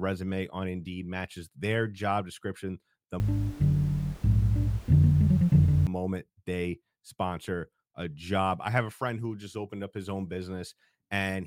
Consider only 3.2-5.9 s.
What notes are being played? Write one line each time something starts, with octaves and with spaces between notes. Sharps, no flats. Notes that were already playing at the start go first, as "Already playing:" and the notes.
Already playing: G#1 G#2
D4
F#1 F#2 D3
A#1 G#2
D4
F#1 F2 D3 B3
A#3
G#3
F#3
F3
F#1 F2 D3 F3
D#3
D3